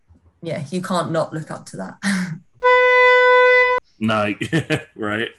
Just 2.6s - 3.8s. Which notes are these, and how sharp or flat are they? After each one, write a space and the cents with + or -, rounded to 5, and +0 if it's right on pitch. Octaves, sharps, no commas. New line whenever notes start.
B4 +20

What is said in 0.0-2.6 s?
yeah, you can't not look up to that.